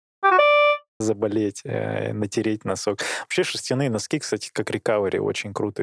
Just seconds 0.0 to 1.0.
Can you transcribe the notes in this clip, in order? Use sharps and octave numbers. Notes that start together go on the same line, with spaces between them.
G4
F#4
D5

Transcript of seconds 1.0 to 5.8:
заболеть, э, натереть носок. Вообще шерстяные носки, кстати, как рекавери, очень круто